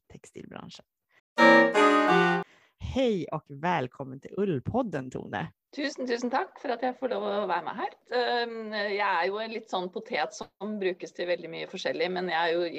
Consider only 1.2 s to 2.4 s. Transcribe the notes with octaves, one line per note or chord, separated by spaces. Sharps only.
E3 A#3 C4 A#4 C#5 D5
G#3 D4 D#4 F#4 G#4
F3 F#4 G4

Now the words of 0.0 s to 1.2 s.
textilbranschen.